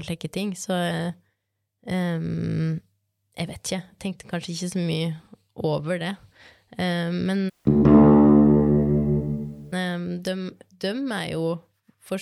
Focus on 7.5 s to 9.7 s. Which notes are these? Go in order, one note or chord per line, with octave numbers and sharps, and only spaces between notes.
D2
D2